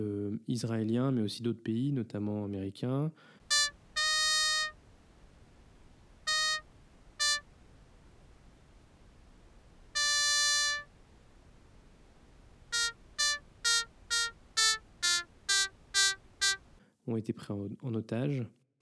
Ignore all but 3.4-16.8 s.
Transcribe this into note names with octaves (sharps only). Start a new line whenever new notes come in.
D5
D#5
D#5
D5
D5
A#4
D5
A#4
A#4
A4
F4
G4
G4
G4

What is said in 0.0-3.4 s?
euh, israéliens mais aussi d'autres pays, notamment américains,